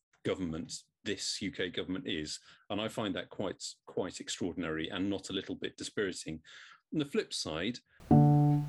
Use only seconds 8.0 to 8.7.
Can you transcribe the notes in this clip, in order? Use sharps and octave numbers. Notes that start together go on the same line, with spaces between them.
D3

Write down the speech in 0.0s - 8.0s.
government this UK government is. And I find that quite, quite extraordinary and not a little bit dispiriting. On the flip side,